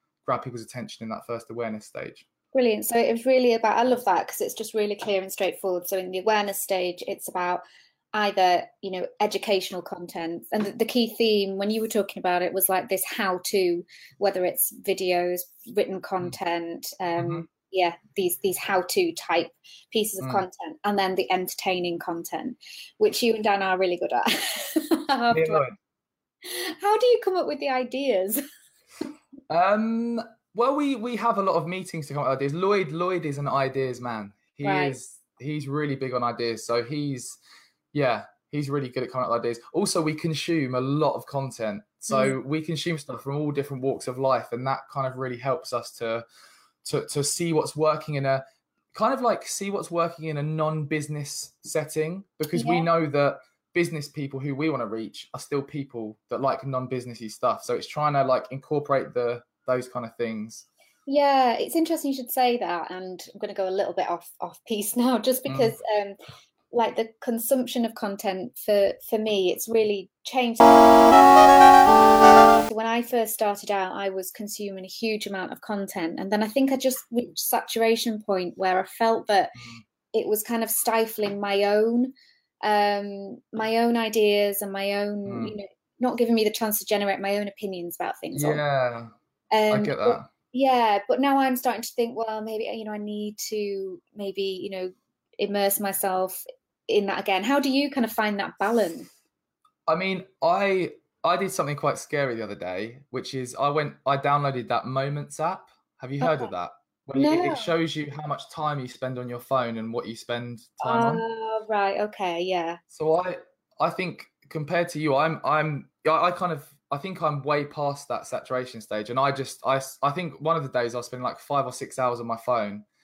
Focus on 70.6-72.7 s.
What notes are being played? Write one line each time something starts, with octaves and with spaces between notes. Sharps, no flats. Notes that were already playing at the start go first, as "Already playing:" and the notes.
Already playing: A#3 C#4 E4
C#4 F#4 E5
D#5
C#5
G5
G5
A3 D4 G4
F#5
F5
F5